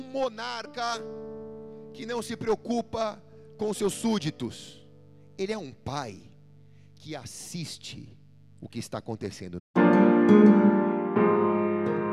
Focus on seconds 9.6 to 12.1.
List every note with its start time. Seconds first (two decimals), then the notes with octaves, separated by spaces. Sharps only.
9.75 A#2 F3 F#3 A#3 D4 F4
9.93 G3
10.29 G#3
10.46 G3
11.16 G#2 F3 G#3
11.86 D#3